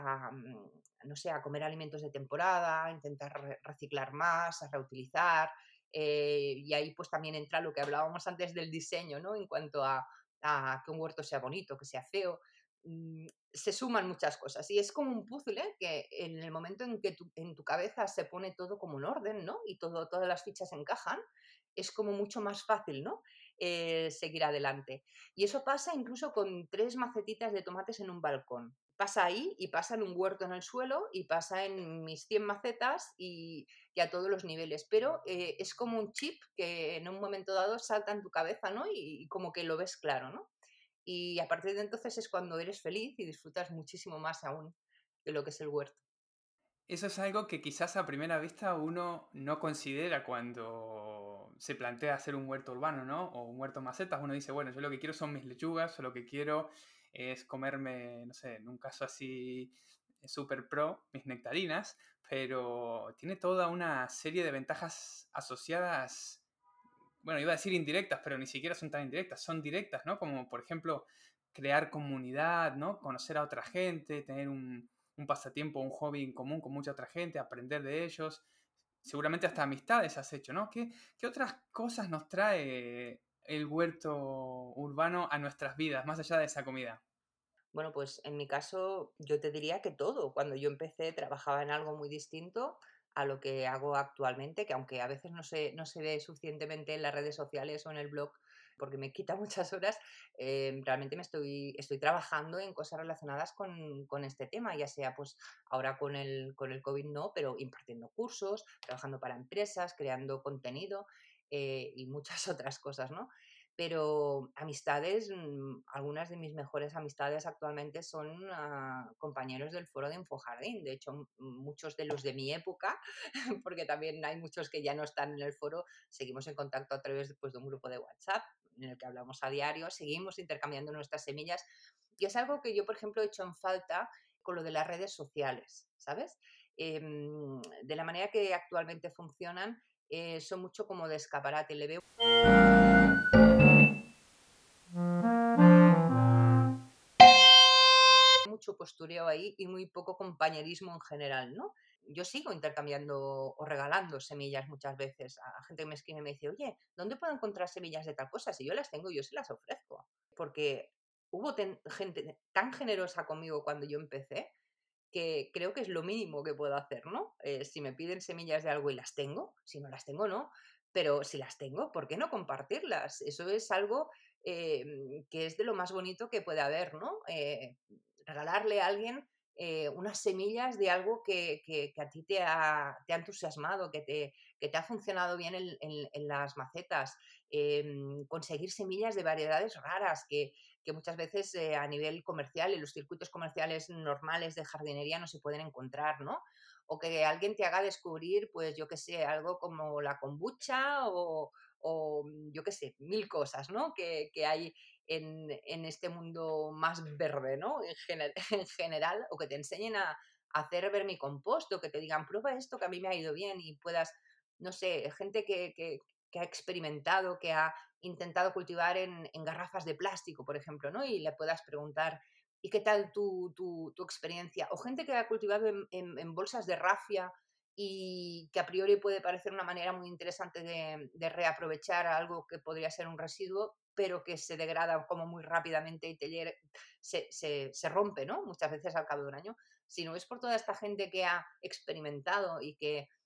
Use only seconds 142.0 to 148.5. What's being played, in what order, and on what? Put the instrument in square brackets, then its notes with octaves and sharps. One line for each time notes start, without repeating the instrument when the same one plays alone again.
[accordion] A#2 A#4 F5 [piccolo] G7
[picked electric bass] A1 G3 [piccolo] F#6
[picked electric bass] A1 [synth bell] A3 C5
[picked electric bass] D3 G#3 A#3 [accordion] F#3 [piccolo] E7
[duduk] F3
A#3
[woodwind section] F3 [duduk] D4
[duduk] E3
[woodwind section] A#2 [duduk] C4
[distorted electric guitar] C5 [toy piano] F#5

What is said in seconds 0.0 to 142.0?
mm, no sé, a comer alimentos de temporada, a intentar reciclar más, a reutilizar. Eh, y ahí pues también entra lo que hablábamos antes del diseño, ¿no? En cuanto a, a que un huerto sea bonito, que sea feo. Mm, se suman muchas cosas y es como un puzzle que en el momento en que en tu cabeza se pone todo como un orden, ¿no? Y todo, todas las fichas encajan, es como mucho más fácil, ¿no? Eh, seguir adelante. Y eso pasa incluso con tres macetitas de tomates en un balcón. Pasa ahí y pasa en un huerto en el suelo y pasa en mis 100 macetas y, a todos los niveles. Pero eh, es como un chip que en un momento dado salta en tu cabeza, ¿no? y como que lo ves claro, ¿no? Y a partir de entonces es cuando eres feliz y disfrutas muchísimo más aún de lo que es el huerto. Eso es algo que quizás a primera vista uno no considera cuando se plantea hacer un huerto urbano, ¿no? O un huerto macetas. Uno dice, bueno, yo lo que quiero son mis lechugas, o lo que quiero es comerme, no sé, en un caso así super pro, mis nectarinas, pero tiene toda una serie de ventajas asociadas bueno, iba a decir indirectas, pero ni siquiera son tan indirectas, son directas, ¿no? Como por ejemplo crear comunidad, ¿no? Conocer a otra gente, tener un, pasatiempo, un hobby en común con mucha otra gente, aprender de ellos. Seguramente hasta amistades has hecho, ¿no? ¿Qué, qué otras cosas nos trae el huerto urbano a nuestras vidas, más allá de esa comida? Bueno, pues en mi caso yo te diría que todo. Cuando yo empecé trabajaba en algo muy distinto a lo que hago actualmente, que aunque a veces no se, no se ve suficientemente en las redes sociales o en el blog, porque me quita muchas horas, eh, realmente me estoy, estoy trabajando en cosas relacionadas con, con, este tema, ya sea pues ahora con el, con el COVID no, pero impartiendo cursos, trabajando para empresas, creando contenido eh, y muchas otras cosas, ¿no? Pero amistades, mm, algunas de mis mejores amistades actualmente son ah, compañeros del foro de Infojardín. De hecho, muchos de los de mi época, porque también hay muchos que ya no están en el foro, seguimos en contacto a través pues, de un grupo de WhatsApp en el que hablamos a diario, seguimos intercambiando nuestras semillas. Y es algo que yo, por ejemplo, he hecho en falta con lo de las redes sociales, ¿sabes? Em, de la manera que actualmente funcionan, eh, son mucho como de escaparate, le veo